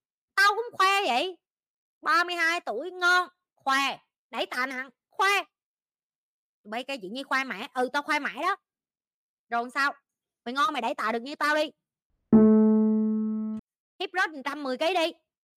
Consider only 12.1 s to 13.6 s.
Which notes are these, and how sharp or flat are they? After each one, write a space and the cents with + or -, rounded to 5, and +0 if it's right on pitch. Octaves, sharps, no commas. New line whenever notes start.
A3 -25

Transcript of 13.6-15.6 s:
Hip rớt trăm mười kg đi.